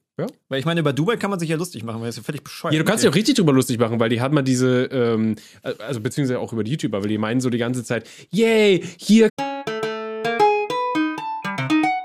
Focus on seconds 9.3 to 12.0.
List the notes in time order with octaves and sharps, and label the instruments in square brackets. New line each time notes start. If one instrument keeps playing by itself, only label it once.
[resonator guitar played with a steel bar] C#4
A3
A3
A#3
G#4
B4
D#4
A5
G3
C3
D#4
F#5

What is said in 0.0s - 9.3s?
Ja. Weil ich meine, über Dubai kann man sich ja lustig machen, weil es ist ja völlig bescheuert. Ja, du kannst dich auch richtig drüber lustig machen, weil die hat mal diese, ähm, also beziehungsweise auch über die YouTuber, weil die meinen so die ganze Zeit, yay, hier